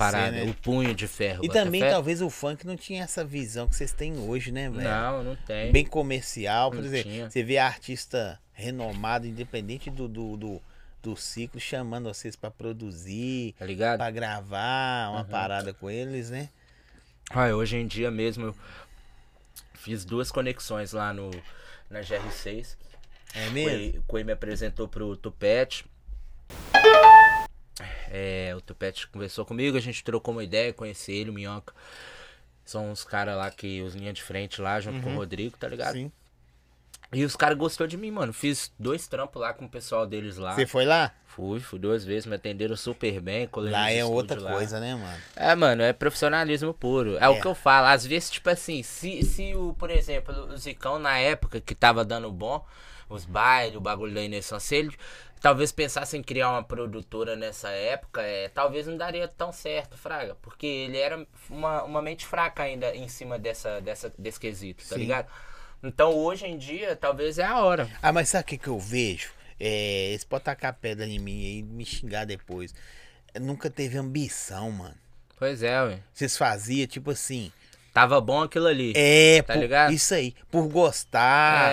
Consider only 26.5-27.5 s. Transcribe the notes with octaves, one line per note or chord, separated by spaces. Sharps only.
G#5
A4
D#5
A5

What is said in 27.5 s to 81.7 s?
É, o Tupete conversou comigo, a gente trocou uma ideia, conheci ele, o Minhoca. São os caras lá que, os linha de frente lá, junto com o Rodrigo, tá ligado? Sim. E os caras gostou de mim, mano. Fiz dois trampos lá com o pessoal deles lá. Você foi lá? Fui, fui duas vezes, me atenderam super bem. Lá é outra lá. coisa, né, mano? É, mano, é profissionalismo puro. É, É. o que eu falo. Às vezes, tipo assim, se, se o, por exemplo, o Zicão na época que tava dando bom, os bailes, o bagulho da Inesson, se ele talvez pensasse em criar uma produtora nessa época, é, talvez não daria tão certo, Fraga. Porque ele era uma, uma mente fraca ainda em cima dessa, dessa, desse quesito, tá Sim. ligado? Então hoje em dia, talvez é a hora. Ah, mas sabe o que, que eu vejo? É, eles podem tacar pedra em mim e me xingar depois. Nunca teve ambição, mano. Pois é, ué. Vocês faziam, tipo assim. Tava bom aquilo ali. É, Tá por- ligado? isso aí. Por gostar.